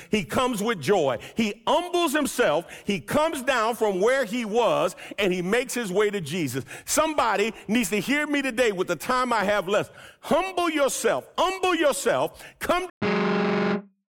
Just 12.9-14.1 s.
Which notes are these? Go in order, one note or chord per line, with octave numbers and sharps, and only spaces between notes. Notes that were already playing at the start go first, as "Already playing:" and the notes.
F#3 G#3